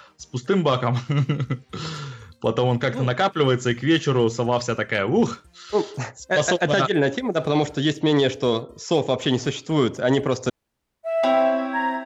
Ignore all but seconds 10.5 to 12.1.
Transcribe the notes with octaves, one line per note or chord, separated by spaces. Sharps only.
E5
C4 E4 C#5
A#5 G#6